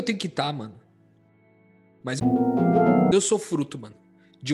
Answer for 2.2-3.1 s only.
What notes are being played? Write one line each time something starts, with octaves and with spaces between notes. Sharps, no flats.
A#2 A3 B3 C4
A#4
F3 G#3 A#3 G4 G#4 F5
A3 G#4 A4 F5
D#3 F#3 A#3 B3 D#4 C#5